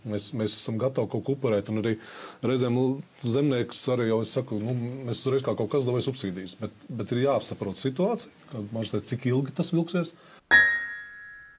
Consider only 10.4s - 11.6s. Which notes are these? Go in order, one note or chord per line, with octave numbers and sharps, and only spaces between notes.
G#6 A#6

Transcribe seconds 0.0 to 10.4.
Mēs, mēs esam gatavi kaut ko upurēt, arī reizēm zemnieks arī jau saka, nu, mēs uzreiz kā kaut kas devai subsīdijas. Bet, bet ir jāsaprot situācija, teica, cik ilgi tas vilksies.